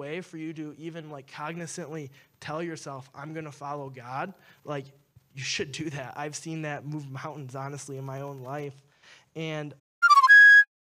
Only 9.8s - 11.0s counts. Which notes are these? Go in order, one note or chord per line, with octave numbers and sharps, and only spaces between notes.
F6
D6
C#6
C6
G#6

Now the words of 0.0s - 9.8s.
way for you to even like cognizantly tell yourself, I'm to follow God, like you should do that. I've seen that move mountains, honestly, in my own life. And